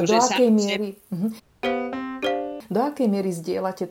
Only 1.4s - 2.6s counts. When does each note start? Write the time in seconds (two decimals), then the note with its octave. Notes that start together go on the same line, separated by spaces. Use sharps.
1.63 B3 G4 C5 F5
1.93 C4
2.23 D4 G4 C5 F5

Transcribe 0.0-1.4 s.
a do akej, miery, uh-huh,